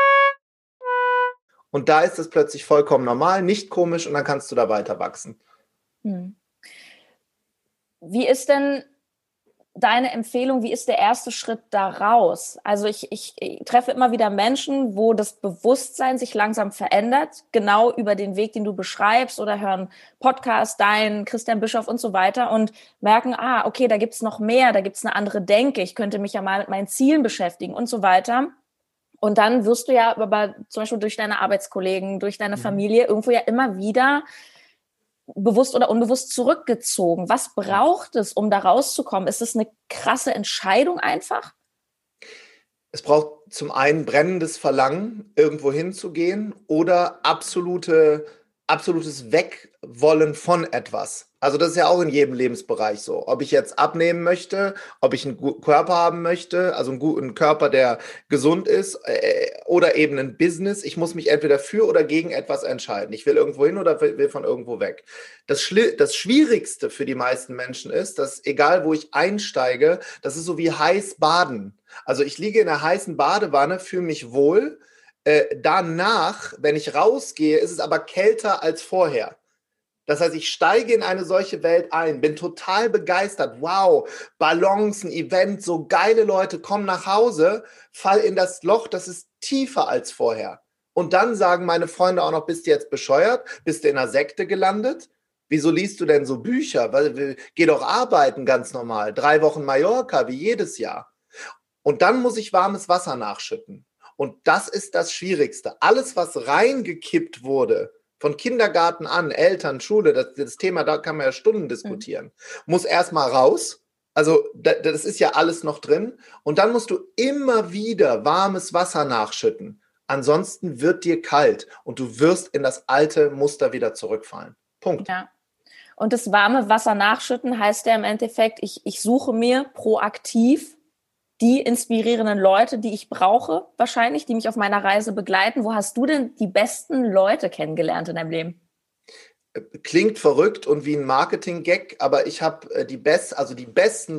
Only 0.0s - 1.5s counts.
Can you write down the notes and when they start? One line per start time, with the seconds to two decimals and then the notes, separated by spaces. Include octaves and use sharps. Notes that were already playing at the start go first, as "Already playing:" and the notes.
Already playing: C#5
0.83 B4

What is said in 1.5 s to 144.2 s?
Und da ist es plötzlich vollkommen normal, nicht komisch und dann kannst du da weiter wachsen. Hm. Wie ist denn deine Empfehlung, wie ist der erste Schritt da raus? Also ich, ich, ich, treffe immer wieder Menschen, wo das Bewusstsein sich langsam verändert, genau über den Weg, den du beschreibst oder hören Podcast, dein, Christian Bischof und so weiter und merken, ah, okay, da gibt's noch mehr, da gibt's eine andere Denke, ich könnte mich ja mal mit meinen Zielen beschäftigen und so weiter. Und dann wirst du ja aber zum Beispiel durch deine Arbeitskollegen, durch deine. Familie irgendwo ja immer wieder bewusst oder unbewusst zurückgezogen. Was braucht es, um da rauszukommen? Ist es eine krasse Entscheidung einfach? Es braucht zum einen brennendes Verlangen, irgendwo hinzugehen oder absolute, absolutes Wegwollen von etwas. Also das ist ja auch in jedem Lebensbereich so. Ob ich jetzt abnehmen möchte, ob ich einen guten Körper haben möchte, also einen guten Körper, der gesund ist, äh, oder eben ein Business. Ich muss mich entweder für oder gegen etwas entscheiden. Ich will irgendwo hin oder will von irgendwo weg. Das, Schli das Schwierigste für die meisten Menschen ist, dass egal wo ich einsteige, das ist so wie heiß baden. Also ich liege in einer heißen Badewanne, fühle mich wohl. Äh, danach, wenn ich rausgehe, ist es aber kälter als vorher. Das heißt, ich steige in eine solche Welt ein, bin total begeistert. Wow, Ballons, ein Event, so geile Leute kommen nach Hause, fall in das Loch, das ist tiefer als vorher. Und dann sagen meine Freunde auch noch, bist du jetzt bescheuert? Bist du in einer Sekte gelandet? Wieso liest du denn so Bücher? Geh doch arbeiten ganz normal. Drei Wochen Mallorca, wie jedes Jahr. Und dann muss ich warmes Wasser nachschütten. Und das ist das Schwierigste. Alles, was reingekippt wurde, von Kindergarten an, Eltern, Schule, das, das Thema, da kann man ja Stunden diskutieren. Mhm. Muss erstmal raus. Also das ist ja alles noch drin. Und dann musst du immer wieder warmes Wasser nachschütten. Ansonsten wird dir kalt und du wirst in das alte Muster wieder zurückfallen. Punkt. Ja. Und das warme Wasser nachschütten heißt ja im Endeffekt, ich, ich suche mir proaktiv die inspirierenden Leute, die ich brauche, wahrscheinlich, die mich auf meiner Reise begleiten. Wo hast du denn die besten Leute kennengelernt in deinem Leben? Klingt verrückt und wie ein Marketing-Gag, aber ich habe äh, die best, also die besten